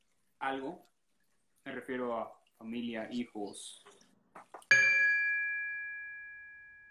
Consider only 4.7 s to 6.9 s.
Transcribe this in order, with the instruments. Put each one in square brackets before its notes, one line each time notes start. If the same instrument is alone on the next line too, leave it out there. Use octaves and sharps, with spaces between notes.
[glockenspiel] G#6 D7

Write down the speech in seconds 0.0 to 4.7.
algo, me refiero a familia, hijos,